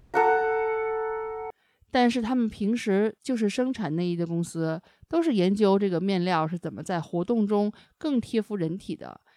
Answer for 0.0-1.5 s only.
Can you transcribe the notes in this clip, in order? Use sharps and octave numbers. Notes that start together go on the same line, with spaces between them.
A4 F#5 A#5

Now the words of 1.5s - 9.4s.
但是他们平时就是生产内衣的公司，都是研究这个面料是怎么在活动中更贴服人体的，